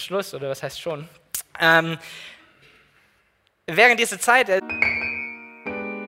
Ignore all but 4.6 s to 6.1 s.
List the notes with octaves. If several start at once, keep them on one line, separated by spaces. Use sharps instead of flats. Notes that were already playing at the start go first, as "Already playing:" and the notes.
Already playing: A#3 D#4 F#4 A#4
D#7
C#7
D7
D#7
G#3 B3 D4 G4 B4 D7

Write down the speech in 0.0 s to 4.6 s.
Schluss, oder was heißt schon? Ähm, während dieser Zeit, äh,